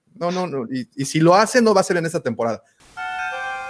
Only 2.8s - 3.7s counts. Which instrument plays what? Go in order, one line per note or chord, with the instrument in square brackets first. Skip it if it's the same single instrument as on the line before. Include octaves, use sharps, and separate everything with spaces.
[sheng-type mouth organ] F#5 A5 [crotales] F6
[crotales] F6 G6 D#7
[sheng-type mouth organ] C5 G5 D6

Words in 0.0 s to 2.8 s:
No, no, no. Y, y si lo hace, no va a ser en esta temporada.